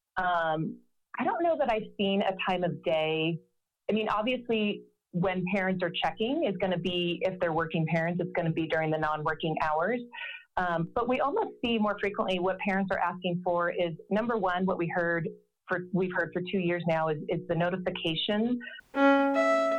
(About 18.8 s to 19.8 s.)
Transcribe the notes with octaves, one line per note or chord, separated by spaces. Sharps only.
C#4
E5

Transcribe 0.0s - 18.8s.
um, I don't know that I've seen a time of day. I mean, obviously, when parents are checking is going to be, if they're working parents, it's going to be during the non working hours. Um, but we almost see more frequently what parents are asking for is number one, what we heard for, we've heard for two years now is, is the notification